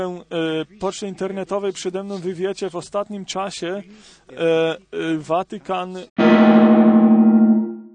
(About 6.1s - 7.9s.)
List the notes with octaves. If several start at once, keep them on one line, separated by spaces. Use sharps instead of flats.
A3 A#3 D#4 F4 D#5